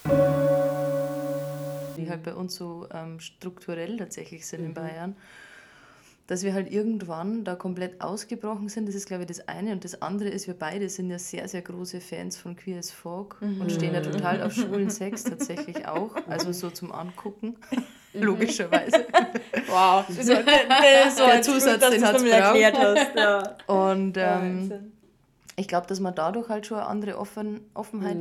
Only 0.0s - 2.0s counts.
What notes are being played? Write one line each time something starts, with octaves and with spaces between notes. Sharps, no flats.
D3 C#4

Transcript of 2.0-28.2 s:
die halt bei uns so ähm, strukturell tatsächlich sind mhm. in Bayern dass wir halt irgendwann da komplett ausgebrochen sind. Das ist, glaube ich, das eine. Und das andere ist, wir beide sind ja sehr, sehr große Fans von Queer as Folk mhm. und stehen ja total auf schwulen Sex tatsächlich auch. Also so zum Angucken, mhm. logischerweise. Wow, so, so der Zusatz, gut, den hat es erklärt hast. Ja. Und ähm, ich glaube, dass man dadurch halt schon eine andere Offen Offenheit mhm.